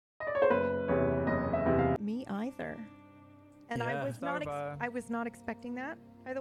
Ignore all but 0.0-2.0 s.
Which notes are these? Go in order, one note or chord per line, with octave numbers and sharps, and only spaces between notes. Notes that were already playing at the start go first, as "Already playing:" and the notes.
D#5
D5
C#5
C5
F#1 B4
E2 C3 C#5
F#1 D#5
E5
E2 C3
F5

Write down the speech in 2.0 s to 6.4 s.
me either. And I was not ex- I was not expecting that. By the